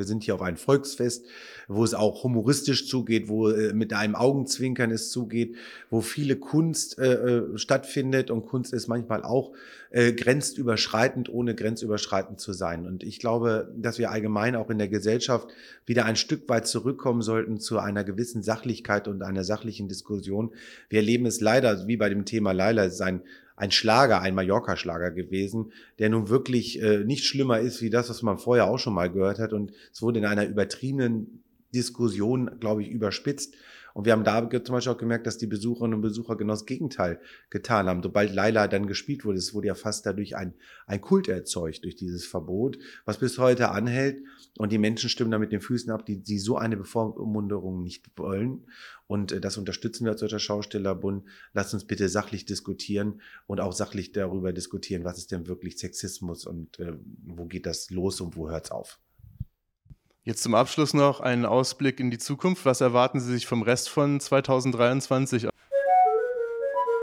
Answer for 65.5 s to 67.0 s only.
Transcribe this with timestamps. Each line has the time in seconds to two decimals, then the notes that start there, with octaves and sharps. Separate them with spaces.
65.72 C#5
65.87 F#5
66.05 A4
66.17 B4
66.36 A#4
66.61 C#5
66.75 B5
66.86 A#4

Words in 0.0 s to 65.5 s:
Wir sind hier auf ein Volksfest, wo es auch humoristisch zugeht, wo äh, mit einem Augenzwinkern es zugeht, wo viele Kunst äh, stattfindet und Kunst ist manchmal auch grenzüberschreitend, ohne grenzüberschreitend zu sein. Und ich glaube, dass wir allgemein auch in der Gesellschaft wieder ein Stück weit zurückkommen sollten zu zu einer gewissen Sachlichkeit und einer sachlichen Diskussion. Wir erleben es leider, wie bei dem Thema Laila, es ist ein, ein Schlager, ein Mallorca-Schlager gewesen, der nun wirklich äh, nicht schlimmer ist wie das, was man vorher auch schon mal gehört hat. Und es wurde in einer übertriebenen Diskussion, glaube ich, überspitzt. Und wir haben da zum Beispiel auch gemerkt, dass die Besucherinnen und Besucher genau das Gegenteil getan haben. Sobald Laila dann gespielt wurde, es wurde ja fast dadurch ein, ein Kult erzeugt durch dieses Verbot, was bis heute anhält. Und die Menschen stimmen da mit den Füßen ab, die, die so eine Bevormunderung nicht wollen. Und äh, das unterstützen wir als Deutscher Schaustellerbund. Lasst uns bitte sachlich diskutieren und auch sachlich darüber diskutieren, was ist denn wirklich Sexismus und äh, wo geht das los und wo hört's auf. Jetzt zum Abschluss noch einen Ausblick in die Zukunft. Was erwarten Sie sich vom Rest von 2023?